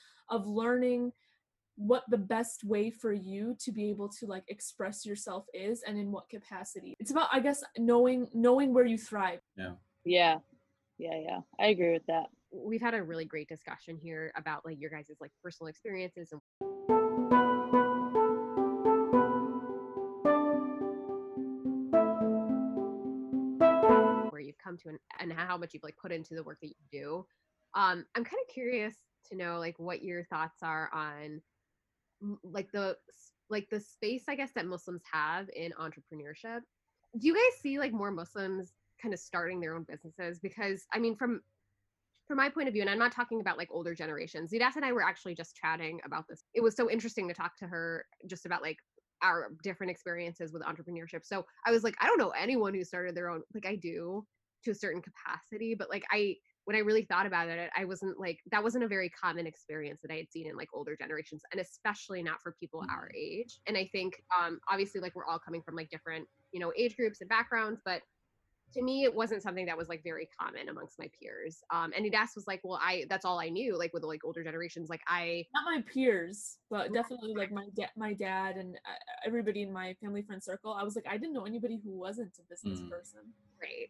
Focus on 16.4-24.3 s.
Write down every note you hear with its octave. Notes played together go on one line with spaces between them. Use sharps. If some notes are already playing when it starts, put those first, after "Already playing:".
G4
B3 A4
B3
B3 B4
B3
B3 B4
B3
A4
B3
C4 G4
C4 A4
B3 G4 B4
C4
G4
G4
C4 D4 D5
C4
G4
G4
C4
C4
A3 E4 E5
A3
C4
G4
C4
C4
C4 E4 E5
A4
A3 B3 B4